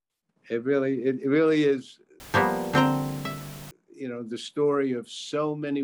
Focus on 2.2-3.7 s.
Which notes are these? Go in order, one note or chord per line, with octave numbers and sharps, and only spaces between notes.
F3 G3 A#3 B3
D3 C4 G5 A#5
E5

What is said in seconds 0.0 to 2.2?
It really, it really is.